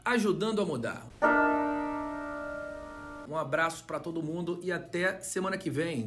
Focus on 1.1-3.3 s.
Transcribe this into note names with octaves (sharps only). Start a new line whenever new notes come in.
D4 D#4 A#4 E5